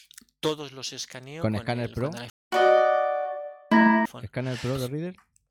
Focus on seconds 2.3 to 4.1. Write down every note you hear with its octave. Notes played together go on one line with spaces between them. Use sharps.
F#4 D5 D#5
A3 E4 A#5 A#6